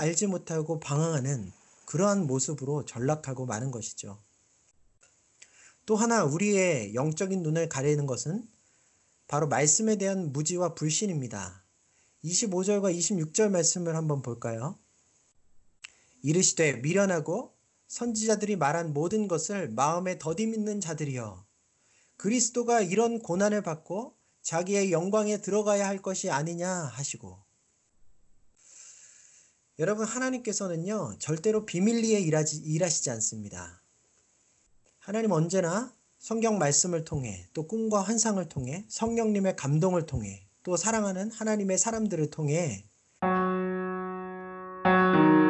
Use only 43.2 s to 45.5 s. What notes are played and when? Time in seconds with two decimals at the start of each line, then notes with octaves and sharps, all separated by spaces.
43.22 F#3
44.85 F#3
45.13 D#3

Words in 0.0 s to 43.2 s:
알지 못하고 방황하는 그러한 모습으로 전락하고 마는 것이죠. 또 하나 우리의 영적인 눈을 가리는 것은 바로 말씀에 대한 무지와 불신입니다. 25절과 26절 말씀을 한번 볼까요? 이르시되 미련하고 선지자들이 말한 모든 것을 마음에 더디 믿는 자들이여 그리스도가 이런 고난을 받고 자기의 영광에 들어가야 할 것이 아니냐 하시고 여러분, 하나님께서는요, 절대로 비밀리에 일하지, 일하시지 않습니다. 하나님 언제나 성경 말씀을 통해 또 꿈과 환상을 통해 성령님의 감동을 통해 또 사랑하는 하나님의 사람들을 통해